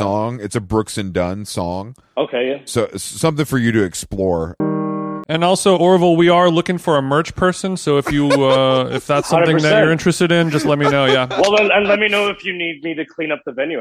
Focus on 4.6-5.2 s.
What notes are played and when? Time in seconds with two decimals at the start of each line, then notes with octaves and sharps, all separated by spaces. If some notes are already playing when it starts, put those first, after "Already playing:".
Already playing: D#3 G3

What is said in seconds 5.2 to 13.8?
And also, Orville, we are looking for a merch person. So if you uh, if that's something that 100%. you're interested in, just let me know. Yeah. Well, then, and let me know if you need me to clean up the venue